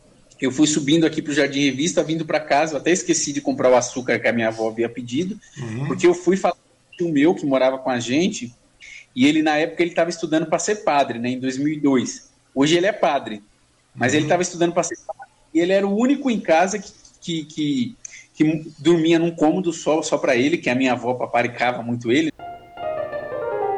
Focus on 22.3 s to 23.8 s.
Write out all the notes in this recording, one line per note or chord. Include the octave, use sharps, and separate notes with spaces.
F5
F5
D#5
D5
D5
D5
C5
A#4
G#4
G4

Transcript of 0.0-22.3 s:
Eu fui subindo aqui para o Jardim Revista, vindo para casa, até esqueci de comprar o açúcar que a minha avó havia pedido, uhum. porque eu fui falar com o meu que morava com a gente, e ele na época ele estava estudando para ser padre, né, em 2002. Hoje ele é padre, mas uhum. ele estava estudando para ser padre e ele era o único em casa que, que, que, que dormia num cômodo só, só para ele, que a minha avó paparicava muito ele,